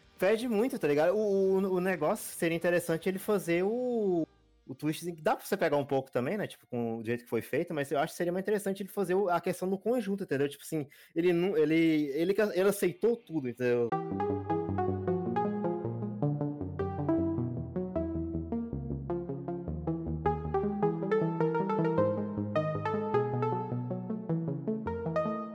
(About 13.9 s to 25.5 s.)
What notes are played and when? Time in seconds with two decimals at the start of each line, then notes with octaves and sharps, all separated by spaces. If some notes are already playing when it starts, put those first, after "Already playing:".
13.92 E3 G4
14.11 G2
14.20 G#4
14.29 G2
14.50 E3 G#4
14.69 G2
14.78 F#4
14.88 G2
15.07 F3 F#4
15.26 A#2
15.36 G#4
15.45 G#3
15.64 F3
15.84 A#2
16.02 G#3
16.22 D3
16.41 D3
16.61 F#2
16.79 F#2 G4
16.98 D3
17.08 E4
17.18 F#2
17.38 B2
17.57 E2
17.76 F#3
17.96 E2 E4
18.15 E2
18.34 E2
18.52 A#3
18.72 C#2
18.90 C#2
19.10 F3
19.29 C#3
19.48 F3
19.67 D#2
19.87 E3
20.07 D#2
20.25 D#2 G#4
20.45 D#2
20.54 G4
20.63 G#3
20.83 E3 G#4
21.02 G3
21.11 A4
21.21 E3
21.40 E3 A#4
21.55 A#4
21.60 G3
21.69 A4
21.79 E3
21.85 A#4
21.98 G#2 C5
22.17 G#3
22.37 G#2
22.56 D#3 D#5
22.75 G#2
22.85 A4
22.94 G#3
23.14 B2 G#4
23.33 B2
23.42 A4
23.52 F#3
23.71 B2
23.90 F#3
24.10 A3
24.29 E3
24.48 C#3
24.68 A3
24.86 F2 A#4
25.06 E3
25.16 D#5
25.25 A3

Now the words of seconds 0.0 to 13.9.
Perde muito, tá ligado? O, o, o negócio seria interessante ele fazer o, o twist dá pra você pegar um pouco também, né? Tipo, com o jeito que foi feito, mas eu acho que seria mais interessante ele fazer a questão do conjunto, entendeu? Tipo assim, ele não. Ele, ele, ele aceitou tudo, entendeu?